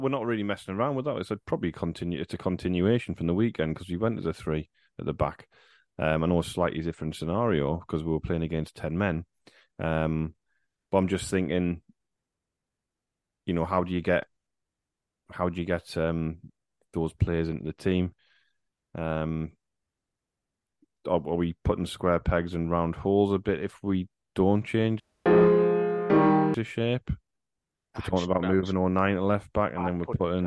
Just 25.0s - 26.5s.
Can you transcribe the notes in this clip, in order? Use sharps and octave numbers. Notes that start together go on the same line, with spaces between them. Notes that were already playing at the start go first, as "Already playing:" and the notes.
F3 G#3
D#3 G3